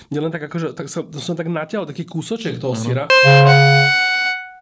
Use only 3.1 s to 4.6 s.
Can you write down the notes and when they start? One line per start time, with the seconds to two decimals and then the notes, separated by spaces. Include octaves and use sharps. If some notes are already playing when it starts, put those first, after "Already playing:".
Already playing: C5
3.25 C#3
3.47 F#5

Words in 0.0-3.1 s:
len tak akože, tak som, som tak natiahol taký kúsoček toho ano.